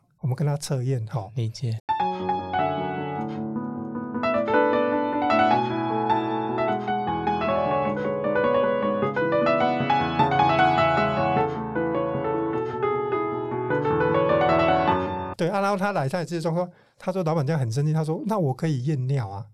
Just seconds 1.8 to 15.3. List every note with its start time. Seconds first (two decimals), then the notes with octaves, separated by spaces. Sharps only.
1.89 A5
2.00 F#3 G#5
2.20 F#2
2.29 G#5
2.39 F#2
2.53 F#5
2.59 D3 E5
2.77 F#2
2.98 D3
3.17 A2
3.36 A2
3.56 B3
3.76 A2
3.95 B3
4.14 B3
4.23 E5
4.34 A2 D5
4.48 A4
4.54 D4 B4
4.73 B3 D5
4.92 D4
5.13 D4
5.22 F#5
5.30 A2 E5
5.39 F#5
5.51 B2 G#5
5.70 E4
5.90 A3
6.10 E4 A5
6.29 A3
6.49 B2
6.58 E5
6.68 G#3 F#5
6.88 G#3 F#5
7.07 E2 G#5
7.26 G#3 G#5
7.41 E5
7.46 G#3 C#5
7.56 D5
7.65 D3
7.71 C#5
7.85 G#2 C#5
7.96 B4
8.05 G#3 C#5
8.24 G#2 D5
8.35 B4
8.43 B3 C#5
8.54 C#5
8.63 G#3 B4
8.82 G#2 C#5
9.02 C#3 G#4
9.16 B4
9.21 E3
9.32 D5
9.41 B3 E5
9.60 B3 F#5
9.80 C#3
9.90 G#5
10.00 E2
10.19 C#3 A5
10.31 F#5
10.39 E2 G#5
10.49 E5
10.58 E2 F#5
10.78 E2 E5
10.97 G#3 E5
11.17 E2 C#5
11.36 C#3 A4
11.56 A3
11.75 E3 B4
11.94 E3 C#5
12.15 C#3
12.24 A4
12.34 E3
12.53 B2 A4
12.70 B2 A4
12.83 G#4
12.92 B2
13.12 E4 G#4
13.32 B2
13.51 B2
13.70 D3 B4
13.85 A4
13.90 E2
14.00 B4
14.09 E2
14.14 C#5
14.29 E2 D5
14.41 F#5
14.49 E2 E5
14.59 E5
14.68 C#4 F#5
14.87 F#2 A5
15.07 F#2